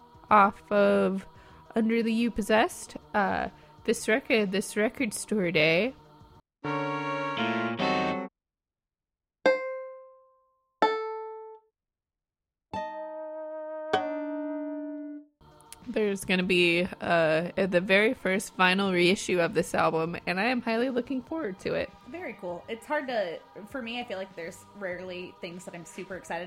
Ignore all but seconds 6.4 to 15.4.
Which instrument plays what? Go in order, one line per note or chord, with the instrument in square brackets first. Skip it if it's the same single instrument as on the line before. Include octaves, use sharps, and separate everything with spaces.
[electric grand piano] D3 [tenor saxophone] C#4 [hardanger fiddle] A#4 C#5
[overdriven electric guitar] A#2 [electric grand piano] A3 E4 [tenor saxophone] F4
[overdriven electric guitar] E2 D#4 [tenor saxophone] F#3 [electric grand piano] G3 C4 [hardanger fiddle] F#4 A4
[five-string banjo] C5
A4
[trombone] D#4 [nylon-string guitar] D#5 A5
[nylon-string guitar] D4 [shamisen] C#5 D#5 F#5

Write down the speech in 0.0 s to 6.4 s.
off of Under the Yew Possessed. Uh, this record, this record store day,